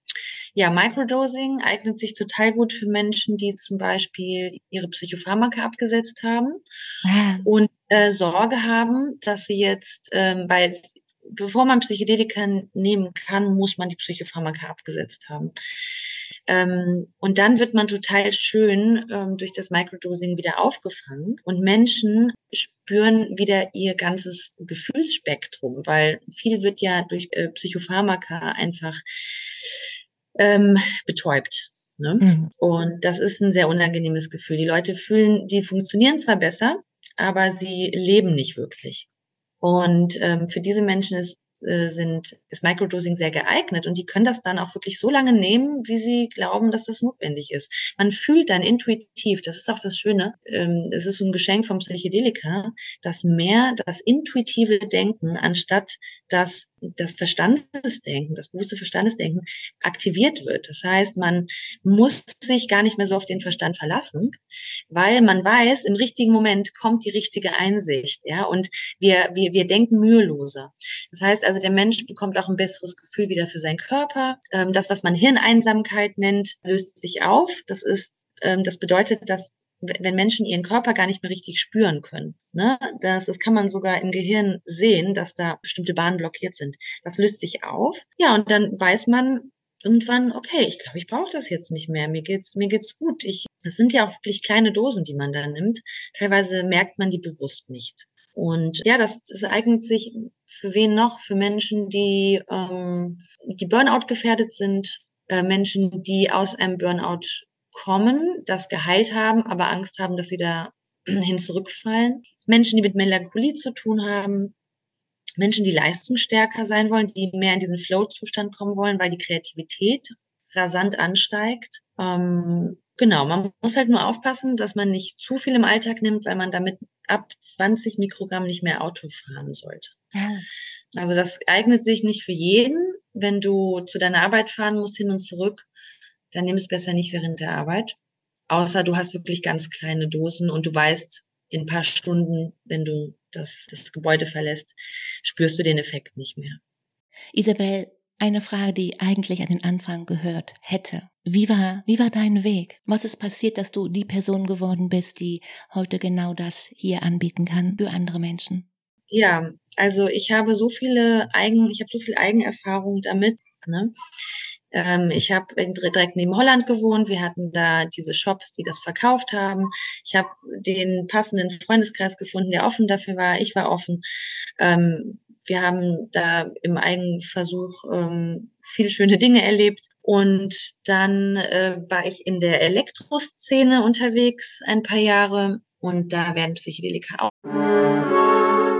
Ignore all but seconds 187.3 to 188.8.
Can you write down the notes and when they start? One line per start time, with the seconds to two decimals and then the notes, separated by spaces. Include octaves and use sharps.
187.47 D3 G#3 D4 G#4
188.06 G#3 C#4 F#4 A4 C#5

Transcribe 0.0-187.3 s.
Ja, Microdosing eignet sich total gut für Menschen, die zum Beispiel ihre Psychopharmaka abgesetzt haben ah. und äh, Sorge haben, dass sie jetzt, ähm, weil bevor man Psychedelika nehmen kann, muss man die Psychopharmaka abgesetzt haben. Ähm, und dann wird man total schön ähm, durch das Microdosing wieder aufgefangen und Menschen spüren wieder ihr ganzes Gefühlsspektrum, weil viel wird ja durch äh, Psychopharmaka einfach ähm, betäubt. Ne? Mhm. Und das ist ein sehr unangenehmes Gefühl. Die Leute fühlen, die funktionieren zwar besser, aber sie leben nicht wirklich. Und ähm, für diese Menschen ist äh, sind, ist Microdosing sehr geeignet und die können das dann auch wirklich so lange nehmen, wie sie glauben, dass das notwendig ist. Man fühlt dann intuitiv, das ist auch das Schöne, ähm, es ist so ein Geschenk vom Psychedelika, dass mehr das intuitive Denken anstatt das, das Verstandesdenken, das bewusste Verstandesdenken aktiviert wird. Das heißt, man muss sich gar nicht mehr so auf den Verstand verlassen, weil man weiß, im richtigen Moment kommt die richtige Einsicht, ja, und wir, wir, wir denken müheloser. Das heißt, also der Mensch bekommt auch ein besseres Gefühl wieder für seinen Körper. Ähm, das, was man Hirneinsamkeit nennt, löst sich auf. Das ist, ähm, das bedeutet, dass wenn Menschen ihren Körper gar nicht mehr richtig spüren können. Ne? Das, das kann man sogar im Gehirn sehen, dass da bestimmte Bahnen blockiert sind. Das löst sich auf. Ja, und dann weiß man irgendwann, okay, ich glaube, ich brauche das jetzt nicht mehr. Mir geht's, mir geht's gut. Ich, das sind ja auch wirklich kleine Dosen, die man da nimmt. Teilweise merkt man die bewusst nicht. Und ja, das, das eignet sich für wen noch? Für Menschen, die, ähm, die Burnout gefährdet sind, äh, Menschen, die aus einem Burnout kommen, das geheilt haben, aber Angst haben, dass sie da hin zurückfallen. Menschen, die mit Melancholie zu tun haben, Menschen, die leistungsstärker sein wollen, die mehr in diesen Flow-Zustand kommen wollen, weil die Kreativität rasant ansteigt. Ähm, Genau, man muss halt nur aufpassen, dass man nicht zu viel im Alltag nimmt, weil man damit ab 20 Mikrogramm nicht mehr Auto fahren sollte. Ja. Also das eignet sich nicht für jeden. Wenn du zu deiner Arbeit fahren musst, hin und zurück, dann nimm es besser nicht während der Arbeit. Außer du hast wirklich ganz kleine Dosen und du weißt, in ein paar Stunden, wenn du das, das Gebäude verlässt, spürst du den Effekt nicht mehr. Isabel, eine Frage, die eigentlich an den Anfang gehört hätte. Wie war, wie war dein Weg? Was ist passiert, dass du die Person geworden bist, die heute genau das hier anbieten kann für andere Menschen? Ja, also ich habe so viele Eigen, ich habe so viel Eigenerfahrung damit. Ne? Ähm, ich habe direkt neben Holland gewohnt. Wir hatten da diese Shops, die das verkauft haben. Ich habe den passenden Freundeskreis gefunden, der offen dafür war. Ich war offen. Ähm, wir haben da im Eigenversuch ähm, viele schöne Dinge erlebt. Und dann äh, war ich in der Elektroszene unterwegs ein paar Jahre und da werden Psychedelika